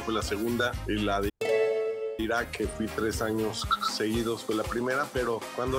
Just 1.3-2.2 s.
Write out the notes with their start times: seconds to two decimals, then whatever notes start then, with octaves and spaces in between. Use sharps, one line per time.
1.41 A4
1.45 E5
1.49 C#5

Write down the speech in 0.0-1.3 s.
fue la segunda y la de